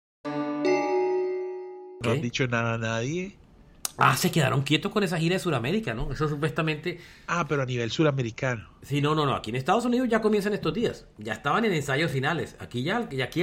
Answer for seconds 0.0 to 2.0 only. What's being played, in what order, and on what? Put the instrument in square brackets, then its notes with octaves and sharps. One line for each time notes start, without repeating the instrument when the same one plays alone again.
[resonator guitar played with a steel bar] D3 B3 D4
[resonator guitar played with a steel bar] D#4 [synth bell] F#4 G#5 C7